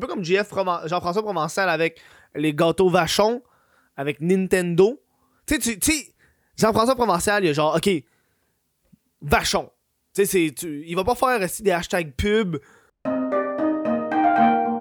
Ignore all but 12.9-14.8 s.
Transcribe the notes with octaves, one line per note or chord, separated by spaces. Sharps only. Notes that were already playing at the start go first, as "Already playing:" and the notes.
C4 D#5
G4 D5
D#4 D#5
A#3 D#5
D#4 G5
F5
A#3 G5
A#3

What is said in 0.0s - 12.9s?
peu comme Jean-François Provençal avec les gâteaux Vachon, avec Nintendo. Tu sais, tu sais, Jean-François Provençal, il a genre, ok, Vachon. Sais, il va pas faire aussi des hashtags pub